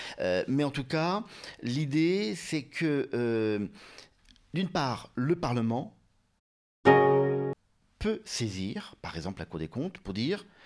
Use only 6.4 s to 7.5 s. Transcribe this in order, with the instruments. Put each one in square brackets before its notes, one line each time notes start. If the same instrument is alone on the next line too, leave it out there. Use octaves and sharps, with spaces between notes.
[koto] C#3 F#3 C#4 A#4 D#5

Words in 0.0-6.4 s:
Euh, mais en tout cas, l'idée, c'est que, euh, d'une part, le Parlement